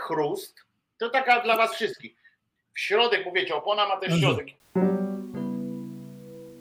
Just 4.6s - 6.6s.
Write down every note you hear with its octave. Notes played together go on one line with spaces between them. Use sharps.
F#3
G3 B3 F#4 C#5
C#3 G3 B3 E4 B4